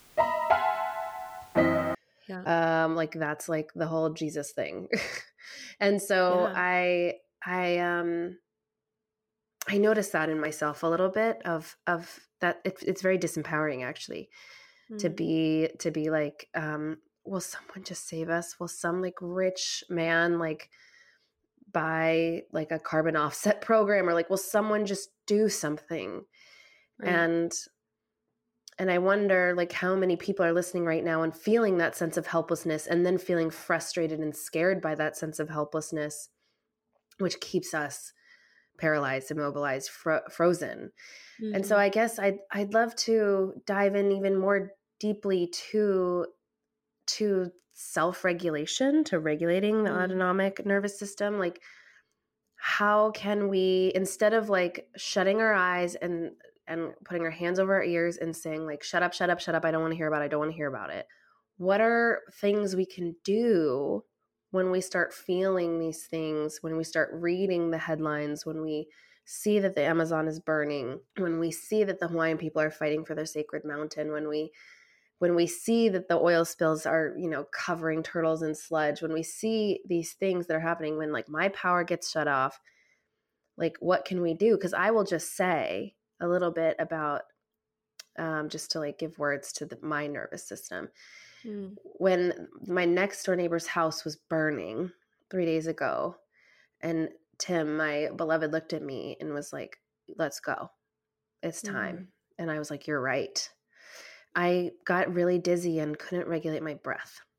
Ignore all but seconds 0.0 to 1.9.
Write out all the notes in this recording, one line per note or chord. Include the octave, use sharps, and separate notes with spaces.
D#5 E5 A#5 B5
E5 F#5 G#5 A5 C6 F6
F#2 E3 C4 D#5 B6